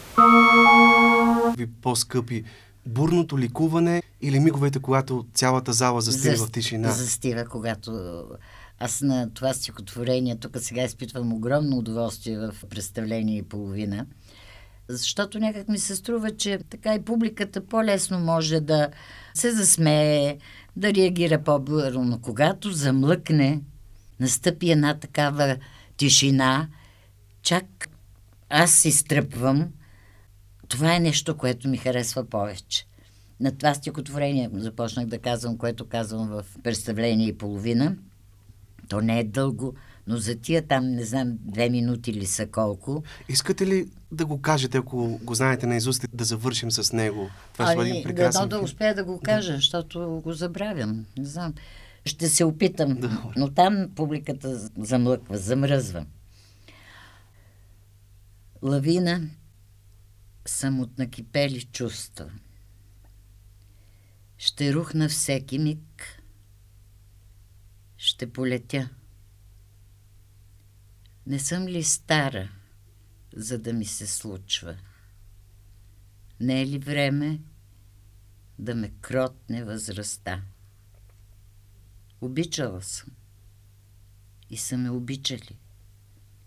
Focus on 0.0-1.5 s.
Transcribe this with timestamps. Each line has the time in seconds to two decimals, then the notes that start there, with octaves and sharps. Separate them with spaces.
0.18 A#3 C#6 D#6 E6
0.66 G#5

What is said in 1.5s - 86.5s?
ви по-скъпи? Бурното ликуване или миговете, когато цялата зала застива За, в тишина? Застива, когато аз на това стихотворение тук сега изпитвам огромно удоволствие в представление и половина, защото някак ми се струва, че така и публиката по-лесно може да се засмее, да реагира по-бързо, но когато замлъкне, настъпи една такава тишина, чак аз си стръпвам. Това е нещо, което ми харесва повече. На това стихотворение започнах да казвам, което казвам в представление и половина. То не е дълго, но за тия там, не знам, две минути ли са колко. Искате ли да го кажете, ако го знаете на изуст, да завършим с него? Това ще бъде ами, прекрасен да, да успея да го кажа, да. защото го забравям. Не знам. Ще се опитам, но там публиката замлъква, замръзва. Лавина съм от накипели чувства. Ще рухна всеки миг. Ще полетя. Не съм ли стара, за да ми се случва? Не е ли време да ме кротне възрастта? Обичала съм. И са ме обичали.